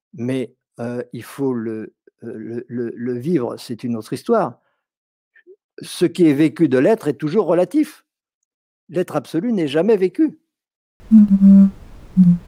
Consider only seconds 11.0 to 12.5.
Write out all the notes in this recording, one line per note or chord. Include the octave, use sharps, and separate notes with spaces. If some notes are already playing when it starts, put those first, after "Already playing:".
A3
G#3
G3
G3
F#3
F3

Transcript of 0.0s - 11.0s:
mais il faut le vivre, c'est une autre histoire. Ce qui est vécu de l'être est toujours relatif. L'être absolu n'est jamais vécu.